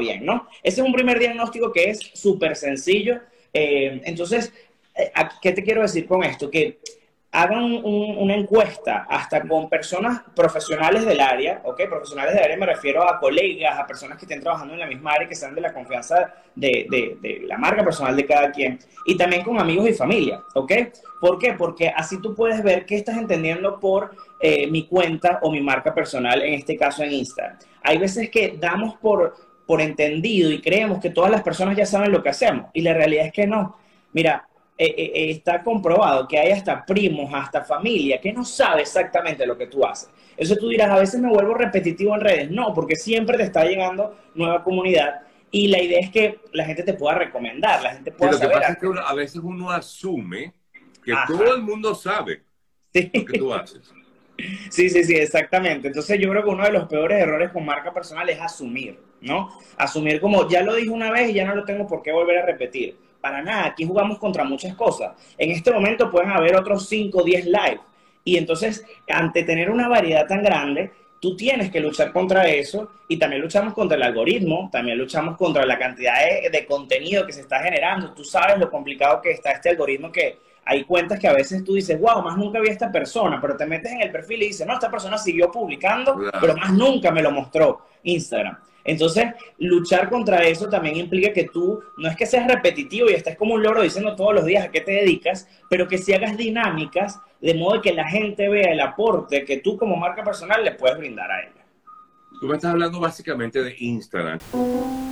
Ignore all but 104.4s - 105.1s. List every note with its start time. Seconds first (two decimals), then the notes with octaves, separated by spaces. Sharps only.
104.53 B3
104.74 C4